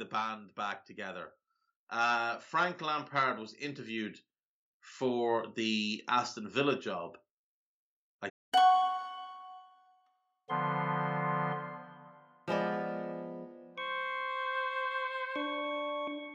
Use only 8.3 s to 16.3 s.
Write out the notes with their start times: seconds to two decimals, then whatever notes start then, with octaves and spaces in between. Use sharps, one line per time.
8.54 F#5 C#6
10.49 D3 F3 B3 C6
12.48 F3 G#3 B3 D5
13.78 C5 C#6
15.36 D4 C#6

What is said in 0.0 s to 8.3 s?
the band back together. Uh, Frank Lampard was interviewed for the Aston Villa job. I